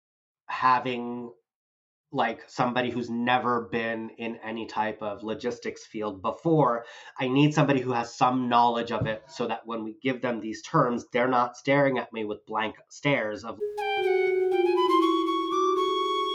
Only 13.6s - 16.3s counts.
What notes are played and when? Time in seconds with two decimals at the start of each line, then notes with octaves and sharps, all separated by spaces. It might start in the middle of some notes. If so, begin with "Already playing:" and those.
Already playing: G#4
13.78 G#5
13.81 G5
13.97 F#4
14.02 G4 G5
14.07 F#5
14.27 F#4
14.51 F4 G5
14.65 F#4 G#5
14.76 B5
14.85 E4 C6
15.01 C#6
15.26 C#6
15.51 F#4 D6
15.64 G4
15.76 G#4 C#6
15.88 G#4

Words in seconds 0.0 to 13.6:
having like somebody who's never been in any type of logistics field before. I need somebody who has some knowledge of it so that when we give them these terms, they're not staring at me with blank stares of